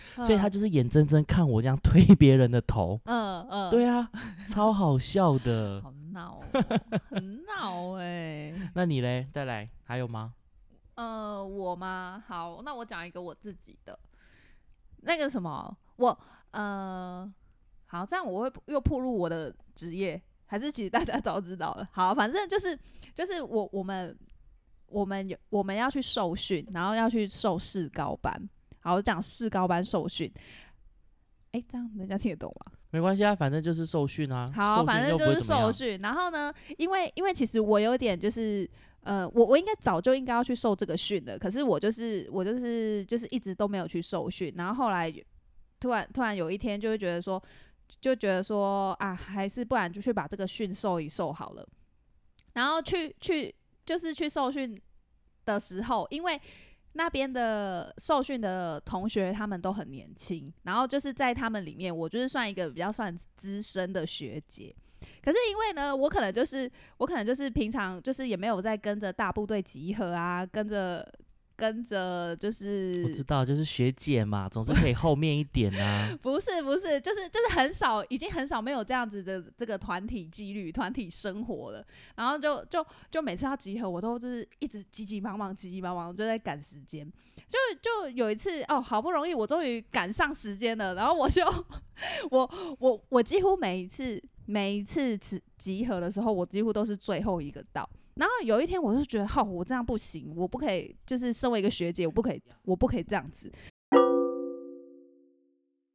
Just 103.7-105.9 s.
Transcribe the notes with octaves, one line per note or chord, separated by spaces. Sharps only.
C#4 F4 B4 C5 D6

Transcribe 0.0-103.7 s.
所以他就是眼睁睁看我这样推别人的头。嗯嗯，对啊，超好笑的。好闹哦，很闹哎。那你嘞？再来还有吗？呃，我吗？好，那我讲一个我自己的，那个什么，我呃，好，这样我会又暴露我的职业，还是其实大家早知道了。好，反正就是就是我我们我们有我们要去受训，然后要去受试高班。好，我讲试高班受训。哎，这样人家听得懂吗？没关系啊，反正就是受训啊。好，反正就是。受训。然后呢，因为因为其实我有点就是呃，我我应该早就应该要去受这个训的，可是我就是我就是就是一直都没有去受训。然后后来突然突然有一天就会觉得说，就觉得说啊，还是不然就去把这个训受一受好了。然后去去就是去受训的时候，因为那边的受训的同学他们都很年轻，然后就是在他们里面，我就是算一个比较算资深的学姐。可是因为呢，我可能就是我可能就是平常就是也没有在跟着大部队集合啊，跟着跟着就是我知道，就是学姐嘛，总是可以后面一点啊。不是不是，就是就是很少，已经很少没有这样子的这个团体纪律、团体生活了。然后就就就每次要集合，我都就是一直急急忙忙、急急忙忙，就在赶时间。就就有一次哦，好不容易我终于赶上时间了，然后我就我我我几乎每一次每一次集集合的时候，我几乎都是最后一个到。然后有一天，我就觉得，好，我这样不行，我不可以，就是身为一个学姐，我不可以，我不可以这样子，